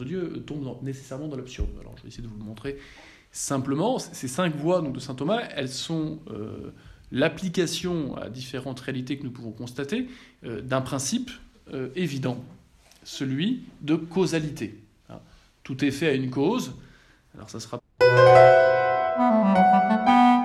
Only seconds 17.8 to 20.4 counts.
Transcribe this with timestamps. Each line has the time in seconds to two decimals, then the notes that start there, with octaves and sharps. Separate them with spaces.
18.01 B2 B4
18.17 C5
18.26 F#5
18.35 E5
19.18 B3
19.30 A3
19.43 G3
19.55 F#3 F#5
19.73 G3
19.89 A3
20.06 B3 G5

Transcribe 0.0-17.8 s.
de Dieu tombe nécessairement dans l'absurde. Alors je vais essayer de vous le montrer simplement. Ces cinq voies donc, de saint Thomas, elles sont. Euh, l'application à différentes réalités que nous pouvons constater euh, d'un principe euh, évident, celui de causalité. Hein. Tout effet a une cause. Alors ça sera